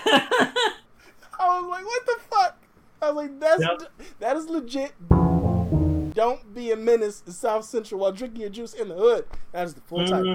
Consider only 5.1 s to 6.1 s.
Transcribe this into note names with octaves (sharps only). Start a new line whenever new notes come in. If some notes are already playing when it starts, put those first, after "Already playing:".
E2 C#3 F3
F2 A2
E2 D3 D#3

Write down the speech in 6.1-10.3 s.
Don't be a menace in South Central while drinking your juice in the hood. That is the full title.